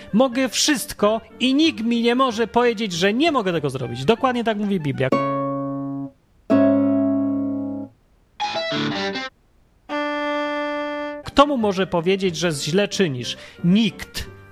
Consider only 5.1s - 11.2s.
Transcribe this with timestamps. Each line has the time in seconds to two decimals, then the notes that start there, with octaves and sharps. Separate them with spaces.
5.12 C#3 C#5
6.50 G#2 C#4 C#5 E5
8.41 A2 G#5
8.56 E5
8.72 A2 D3
8.91 G2 G3
9.15 C4
9.89 D4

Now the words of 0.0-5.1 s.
Mogę wszystko i nikt mi nie może powiedzieć, że nie mogę tego zrobić. Dokładnie tak mówi Biblia.